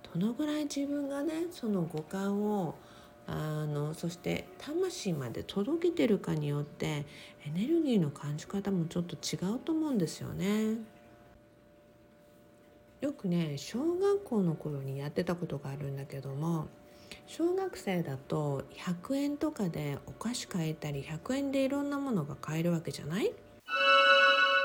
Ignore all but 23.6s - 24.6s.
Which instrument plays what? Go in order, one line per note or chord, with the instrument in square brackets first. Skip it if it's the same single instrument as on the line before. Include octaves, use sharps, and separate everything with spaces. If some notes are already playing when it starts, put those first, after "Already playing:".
[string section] C#5 E6 F#6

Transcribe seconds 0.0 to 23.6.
どのぐらい自分がねその五感をあのそして魂まで届けてるかによってエネルギーの感じ方もちょっと違うと思うんですよね。よくね小学校の頃にやってたことがあるんだけども 小学生だと100円とかでお菓子買えたり100円でいろんなものが買えるわけじゃない？